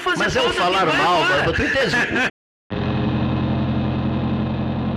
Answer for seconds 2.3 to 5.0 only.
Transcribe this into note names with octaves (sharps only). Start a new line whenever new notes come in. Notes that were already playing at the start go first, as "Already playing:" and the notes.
F1 A#1 G#2